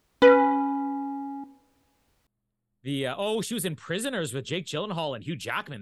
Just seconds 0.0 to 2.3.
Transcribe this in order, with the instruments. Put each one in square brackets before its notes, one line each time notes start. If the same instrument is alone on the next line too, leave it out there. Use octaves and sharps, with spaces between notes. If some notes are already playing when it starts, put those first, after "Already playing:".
[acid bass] C#4 [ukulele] B4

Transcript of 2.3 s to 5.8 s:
The uh, oh, she was in Prisoners with Jake Gyllenhaal and Hugh Jackman.